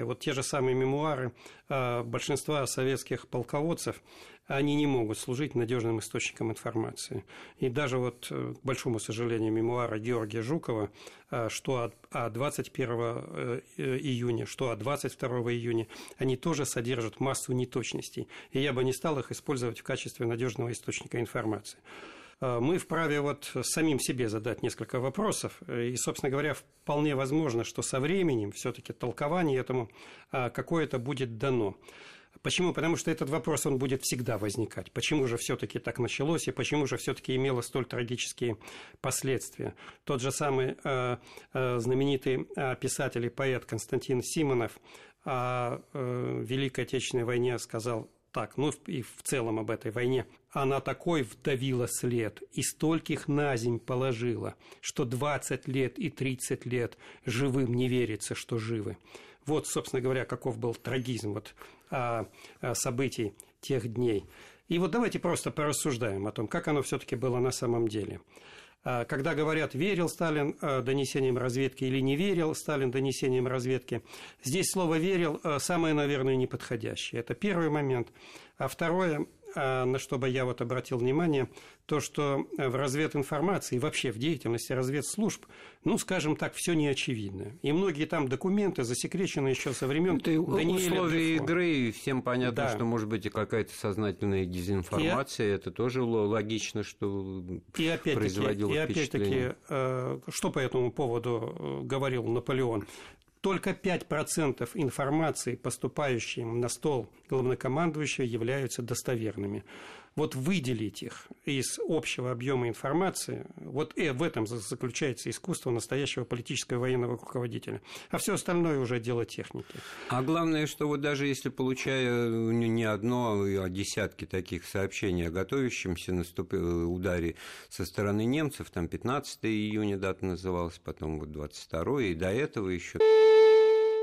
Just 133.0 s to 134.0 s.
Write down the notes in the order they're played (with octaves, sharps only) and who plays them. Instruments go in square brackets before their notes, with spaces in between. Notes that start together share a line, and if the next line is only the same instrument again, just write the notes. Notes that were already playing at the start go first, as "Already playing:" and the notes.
Already playing: [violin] A4